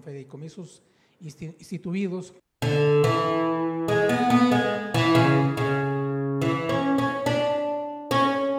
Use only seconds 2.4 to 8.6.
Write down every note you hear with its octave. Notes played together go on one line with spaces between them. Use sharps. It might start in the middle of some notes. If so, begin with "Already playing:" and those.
D3
E3
G#3
B3
B3
G#3
E3
C#3
C#3
E3
C#4
C#4
D4
C#4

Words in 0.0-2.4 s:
fideicomisos instituidos